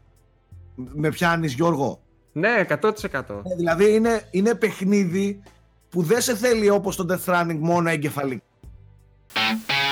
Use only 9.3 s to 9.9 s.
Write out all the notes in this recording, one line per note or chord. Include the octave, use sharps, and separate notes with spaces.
A2
C#3